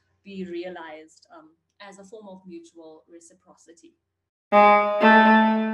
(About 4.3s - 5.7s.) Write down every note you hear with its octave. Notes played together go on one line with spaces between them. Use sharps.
G#3
A3